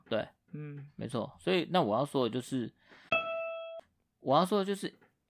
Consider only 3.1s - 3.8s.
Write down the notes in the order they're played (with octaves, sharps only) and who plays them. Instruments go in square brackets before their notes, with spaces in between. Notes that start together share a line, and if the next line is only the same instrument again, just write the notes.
[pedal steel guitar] E5